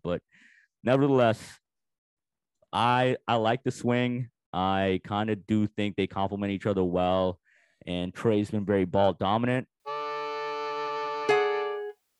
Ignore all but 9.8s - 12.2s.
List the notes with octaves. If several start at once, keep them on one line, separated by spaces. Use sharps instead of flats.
A4 D5
G#4 F#5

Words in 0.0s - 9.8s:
But nevertheless, I I like the swing. I kind of do think they complement each other well. And Trae's been very ball dominant.